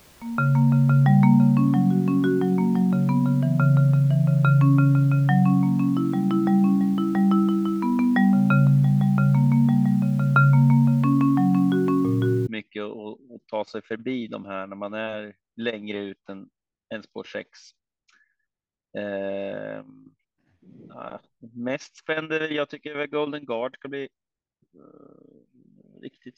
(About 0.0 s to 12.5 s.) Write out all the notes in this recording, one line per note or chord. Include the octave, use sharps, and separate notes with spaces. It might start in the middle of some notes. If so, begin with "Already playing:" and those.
A#3
C#3
A#3
C#3
C#3
G3
A#3
C#3
C#4
F#3
F#4
C#4
F#4
F#3
A#3
F#3
C#3
B3
C#3
E3
C#3
C#3
C#3
E3
C#3
C#3
C#4
C#3
C#3
C#3
F#3
C#4
A#3
C#4
E4
G3
E4
G3
C#4
G3
E4
G3
E4
E4
E4
B3
B3
G3
C#3
C#3
C#3
G3
G3
C#3
A#3
A#3
G3
G3
C#3
C#3
C#3
A#3
A#3
C#3
C#4
C#4
F#3
C#4
F#4
C#4
A#2
F#4